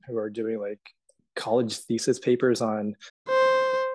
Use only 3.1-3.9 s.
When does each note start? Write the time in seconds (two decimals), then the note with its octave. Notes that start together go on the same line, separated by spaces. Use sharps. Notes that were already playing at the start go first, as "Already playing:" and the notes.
3.29 C5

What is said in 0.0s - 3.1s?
who are doing like college thesis papers on